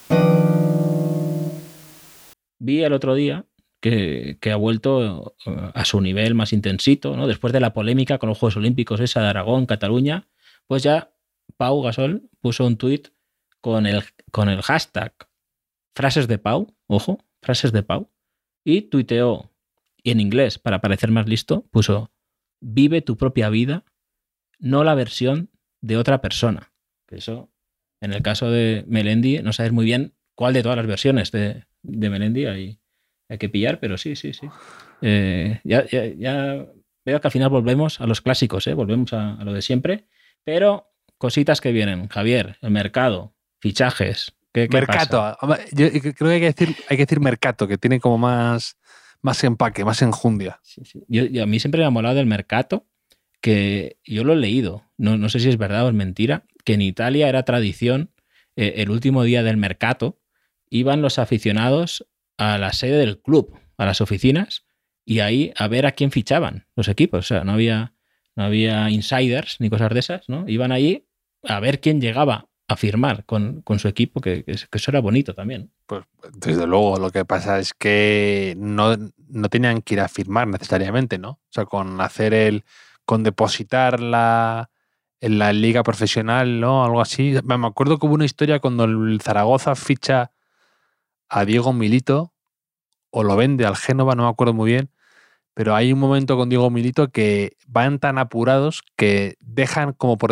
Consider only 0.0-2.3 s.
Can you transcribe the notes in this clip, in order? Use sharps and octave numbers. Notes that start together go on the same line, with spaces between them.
D#3 F3 D4 B4 D5 D#5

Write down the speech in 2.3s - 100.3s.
vi el otro día que, ha vuelto eh, a su nivel más intensito, ¿no? Después de la polémica con los Juegos Olímpicos esa de Aragón, Cataluña, pues ya Pau Gasol puso un tuit con el, con el hashtag frases de Pau, ojo, frases de Pau, y tuiteó y en inglés, para parecer más listo, puso vive tu propia vida, no la versión de otra persona. Que eso, en el caso de Melendi, no sabes muy bien cuál de todas las versiones de, de Melendi hay, hay que pillar, pero sí, sí, sí. Eh, ya, ya, veo que al final volvemos a los clásicos, ¿eh? volvemos a, lo de siempre, pero cositas que vienen. Javier, el mercado, fichajes. ¿qué, mercato. Yo creo que hay que decir, hay que decir mercado, que tiene como más más empaque, más enjundia. Sí, sí. Yo, a mí siempre me ha molado del mercado, que yo lo he leído, no, no, sé si es verdad o es mentira, que en Italia era tradición, eh, el último día del mercado, iban los aficionados a la sede del club, a las oficinas, y ahí a ver a quién fichaban los equipos. O sea, no había, no había insiders ni cosas de esas, ¿no? Iban allí a ver quién llegaba a firmar con, su equipo, que, eso era bonito también. Pues desde luego, lo que pasa es que no, tenían que ir a firmar necesariamente, ¿no? O sea, con hacer el, con depositar la, en la liga profesional, ¿no? Algo así. Me acuerdo que hubo una historia cuando el Zaragoza ficha a Diego Milito, o lo vende al Génova, no me acuerdo muy bien, pero hay un momento con Diego Milito que van tan apurados que dejan como por